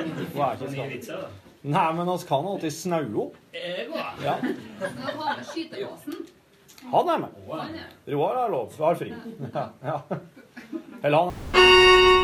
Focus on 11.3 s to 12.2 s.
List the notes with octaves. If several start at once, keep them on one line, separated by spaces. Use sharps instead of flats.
F#4 A#5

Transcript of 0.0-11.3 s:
Hun er ikke skalla. Nei, men vi kan alltid snaue henne. Eh. Ja. Han er med. Er. Roar har lov. Har fri. Ja, ja. Eller han